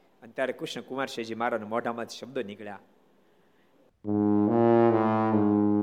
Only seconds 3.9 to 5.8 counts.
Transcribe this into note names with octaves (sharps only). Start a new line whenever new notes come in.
G#2
A#2
A2
G#2